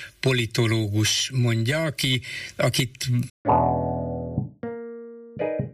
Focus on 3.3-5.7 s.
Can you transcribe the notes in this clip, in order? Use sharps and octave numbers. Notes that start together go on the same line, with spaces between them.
E2 B2 G#3 B3 C#4 D4
A#3
D#4 G#4 A#4 B4 D5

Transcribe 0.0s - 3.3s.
politológus mondja, aki, akit